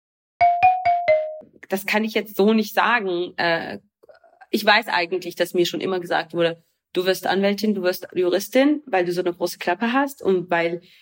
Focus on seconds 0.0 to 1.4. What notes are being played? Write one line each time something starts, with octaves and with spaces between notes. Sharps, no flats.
F5
F#5
F5
D#5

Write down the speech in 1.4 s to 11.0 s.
das kann ich jetzt so nicht sagen. Äh, ich weiß eigentlich, dass mir schon immer gesagt wurde, du wirst Anwältin, du wirst Juristin, weil du so eine große Klappe hast und weil